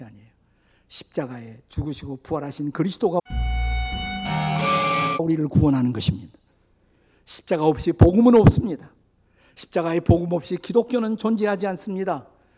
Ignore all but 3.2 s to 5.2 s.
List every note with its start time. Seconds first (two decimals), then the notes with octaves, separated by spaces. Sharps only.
3.30 A#1 F#5
3.92 G3
4.25 D#2
4.59 D3 C#4 D6